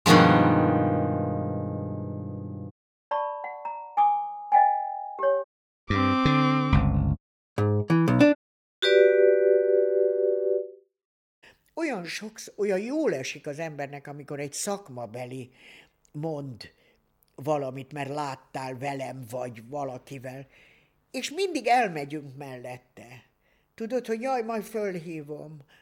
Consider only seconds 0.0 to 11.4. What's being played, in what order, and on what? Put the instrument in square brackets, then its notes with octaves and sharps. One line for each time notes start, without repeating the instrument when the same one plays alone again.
[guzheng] G2 B2 D#3 F3 G#3
[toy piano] D5 A5 B5 C#6
F#5
A#5
G#5 D6 D#6
D#5 F5 G5 G#5
G4 C#5
[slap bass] G2 [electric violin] C4 D6
[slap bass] D3
G1 C#2
[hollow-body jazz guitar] G#2
E3
B1
D4
[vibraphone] F#4 G4 B4 D5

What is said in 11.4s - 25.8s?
olyan sok, olyan jól esik az embernek, amikor egy szakmabeli mond valamit, mert láttál velem, vagy valakivel, és mindig elmegyünk mellette. Tudod, hogy jaj, majd fölhívom.